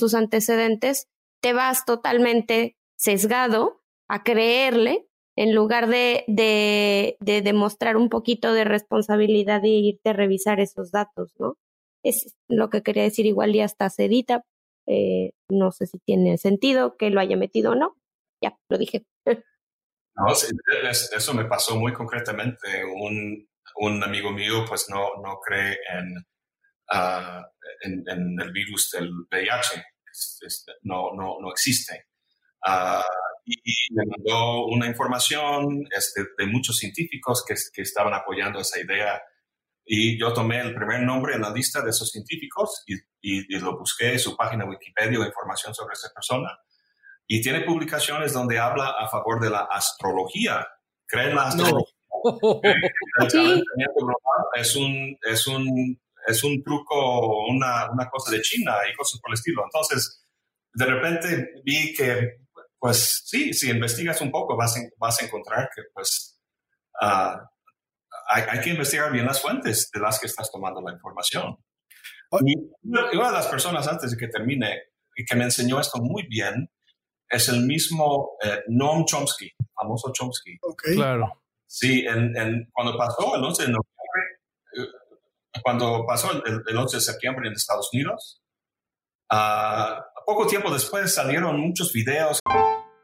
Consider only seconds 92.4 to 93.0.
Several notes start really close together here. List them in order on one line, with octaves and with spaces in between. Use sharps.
C6 G5 A4 A5